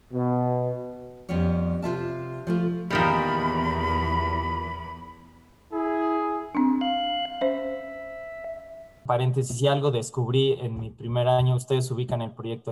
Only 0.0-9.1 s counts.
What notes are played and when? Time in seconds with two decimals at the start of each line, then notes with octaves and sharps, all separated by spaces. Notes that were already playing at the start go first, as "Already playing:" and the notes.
0.13 B2
1.29 F2 G3 B3 C#4 C#5
1.82 C3 F4 E5 A5
2.47 F3 A3 F4
2.90 E2 A#2 D#3 G3 B5
5.73 E4 G#4
6.55 C4 D4
6.81 F5 F#6
7.41 C#4 C5 E5